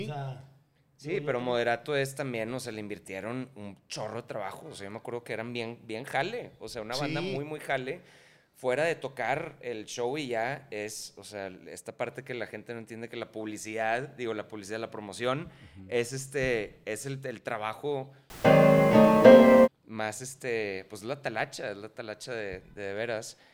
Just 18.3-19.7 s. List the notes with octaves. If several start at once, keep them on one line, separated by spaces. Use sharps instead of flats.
D#3 F#3 G#3 C4 D5
F#3 A3 D#4
G3 A#3 C4 C5 E5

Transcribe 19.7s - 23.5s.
más, este, pues la talacha, es la talacha de, de, de veras.